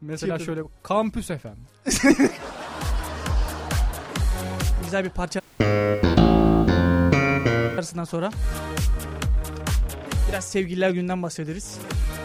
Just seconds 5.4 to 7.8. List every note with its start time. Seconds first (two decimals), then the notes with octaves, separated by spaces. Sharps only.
5.60 G#2
6.03 E2
6.17 A1
6.67 F2
7.12 C#3
7.45 A#2